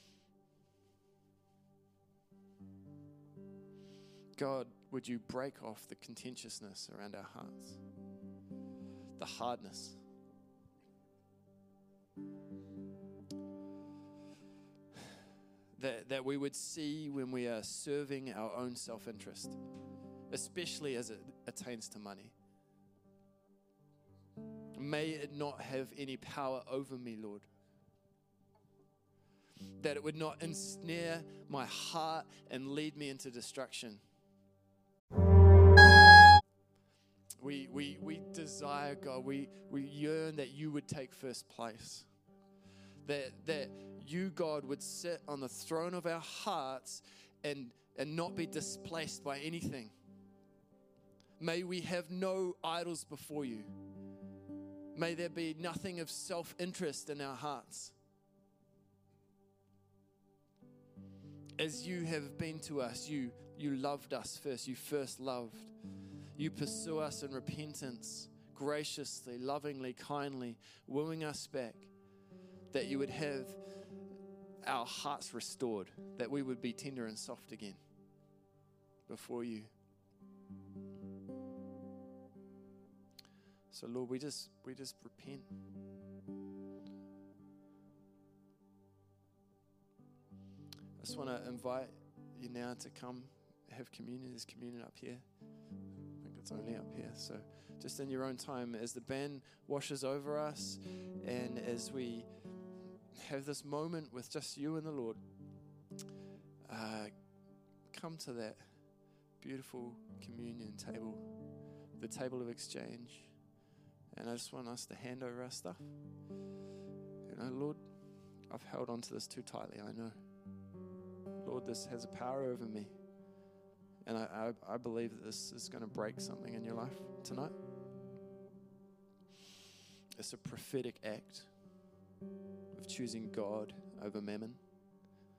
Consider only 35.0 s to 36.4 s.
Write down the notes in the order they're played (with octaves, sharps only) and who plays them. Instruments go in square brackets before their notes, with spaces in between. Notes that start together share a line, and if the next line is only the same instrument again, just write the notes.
[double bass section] F2 G3
[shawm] G#5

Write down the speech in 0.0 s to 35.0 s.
God, would you break off the contentiousness around our hearts, the hardness? That, that we would see when we are serving our own self interest, especially as it attains to money. May it not have any power over me, Lord. That it would not ensnare my heart and lead me into destruction.